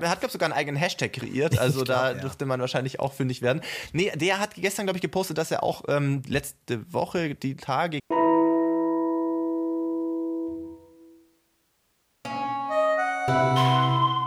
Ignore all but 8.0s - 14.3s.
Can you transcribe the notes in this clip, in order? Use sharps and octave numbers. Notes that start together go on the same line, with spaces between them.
E4 B4 A#5 B5
C#4
D#5
F#5
C3 E4 B4
C6